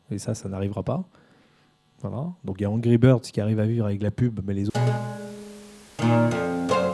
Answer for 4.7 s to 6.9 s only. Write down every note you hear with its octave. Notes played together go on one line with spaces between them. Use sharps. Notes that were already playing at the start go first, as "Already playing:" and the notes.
B2 G#3
G#3
A#2 D#3
F2
F#2 C5 F5